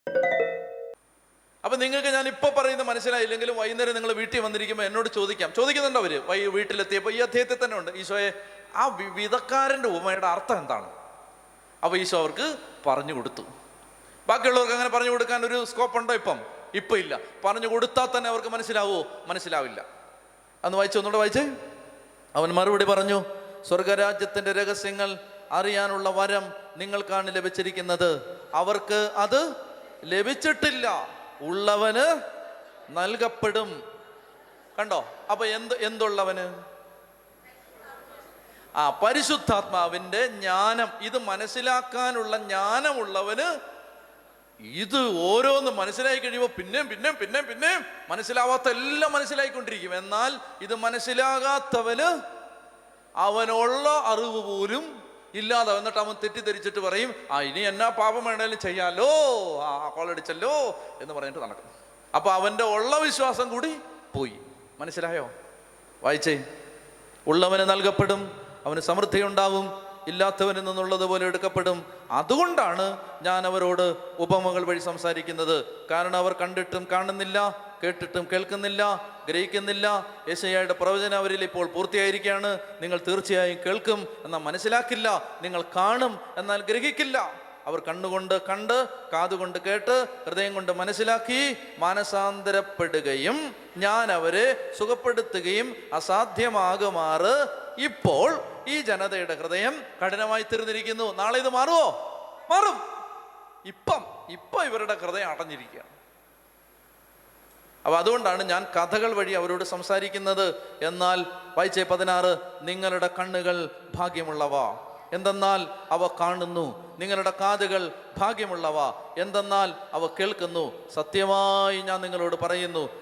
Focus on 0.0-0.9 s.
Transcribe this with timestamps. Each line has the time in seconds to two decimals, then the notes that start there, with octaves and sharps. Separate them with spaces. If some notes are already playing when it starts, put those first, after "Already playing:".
0.07 C#5
0.15 C5
0.23 F5
0.31 E5
0.40 A#4